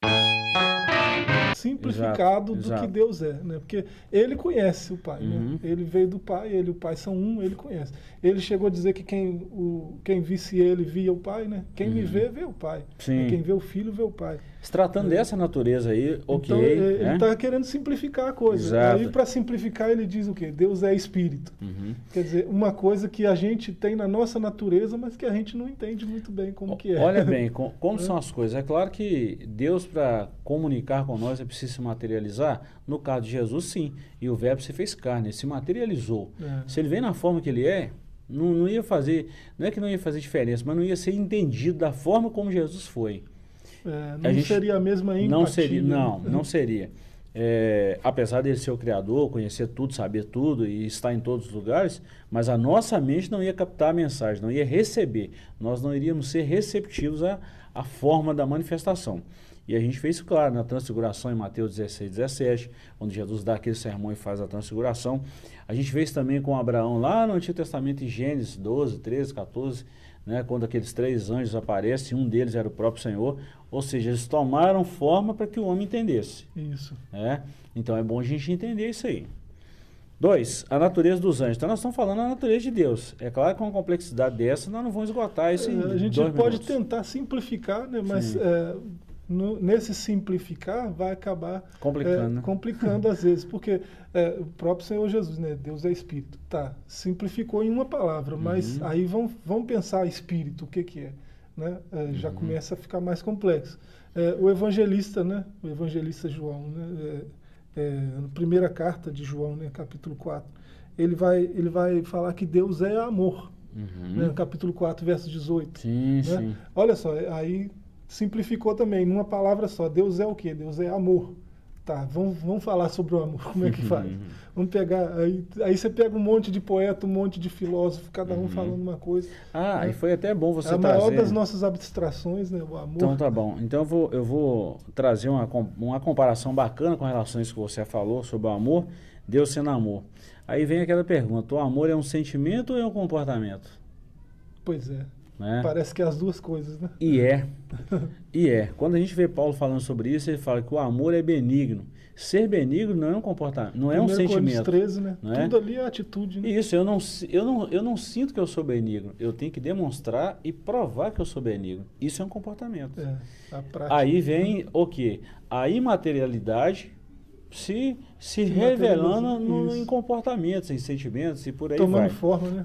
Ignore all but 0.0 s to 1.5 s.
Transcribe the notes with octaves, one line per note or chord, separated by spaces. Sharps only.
A2 G#5
F#3
F3 D4 E4 D#5
C#3 G3 D#4 C5